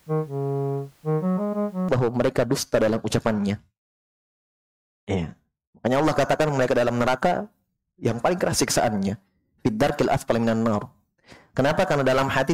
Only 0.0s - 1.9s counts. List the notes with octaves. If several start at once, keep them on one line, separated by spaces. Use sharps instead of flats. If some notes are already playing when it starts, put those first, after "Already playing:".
D#3
C#3
D#3
F#3
G#3
G#3
F#3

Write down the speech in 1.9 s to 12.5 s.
bahwa mereka dusta dalam ucapannya. Ya. Makanya Allah katakan mereka dalam neraka yang paling keras siksaannya. Fiddarkil asfal minan nar. Kenapa? Karena dalam hati